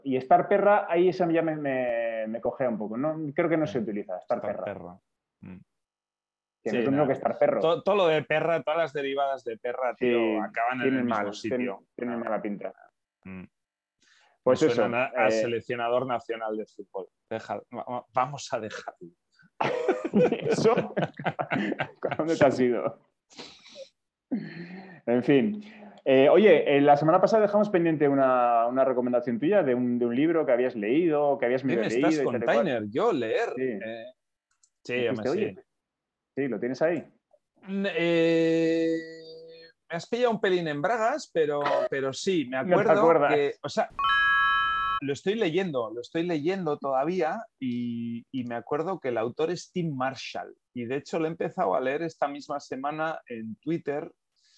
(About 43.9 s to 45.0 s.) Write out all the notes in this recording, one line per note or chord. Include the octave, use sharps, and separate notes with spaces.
C#6
E6
G#6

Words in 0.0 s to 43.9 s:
Y estar perra, ahí esa ya me, me, me cogea un poco. No, creo que no se utiliza, estar, Estar perra. Que Sí, no es lo mismo que estar perro. Todo, todo lo de perra, todas las derivadas de perra, Sí, tío, acaban en el mismo mal, sitio. tienen, tienen No. mala pinta. Mm. Pues eso. a, a eh, seleccionador nacional de fútbol. Deja- va- vamos a dejarlo. eso. ¿Dónde te has ido? En fin. Eh, oye, eh, la semana pasada dejamos pendiente una, una recomendación tuya de un, de un libro que habías leído, que habías ¿Qué medio me leído. estás y con. Tyner? Yo leer. Sí. Sí, Dijiste, sí. Sí, lo tienes ahí. Mm, eh, me has pillado un pelín en bragas, pero, pero sí, me acuerdo que, o sea,